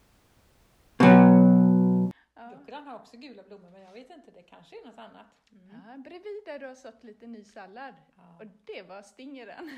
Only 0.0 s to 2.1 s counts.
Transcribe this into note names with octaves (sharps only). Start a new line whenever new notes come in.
B2 F#3